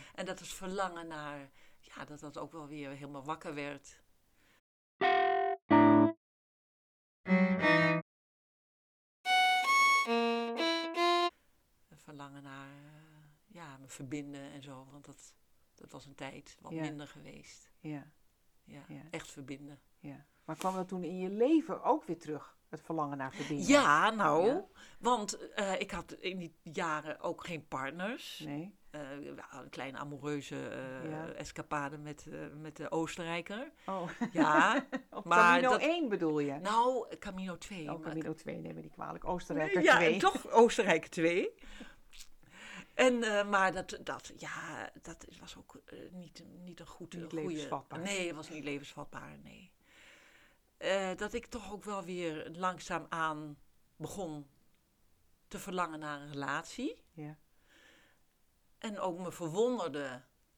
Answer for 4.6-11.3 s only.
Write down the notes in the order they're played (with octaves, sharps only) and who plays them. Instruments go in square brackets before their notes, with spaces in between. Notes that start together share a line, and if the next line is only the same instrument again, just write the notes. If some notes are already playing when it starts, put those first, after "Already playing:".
[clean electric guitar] G4 F5 F#5
[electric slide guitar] A2 D4 A#5 [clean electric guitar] E4
[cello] F#3 G3
E3 D#4
[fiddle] F#5
C#6
A#3
E4
F4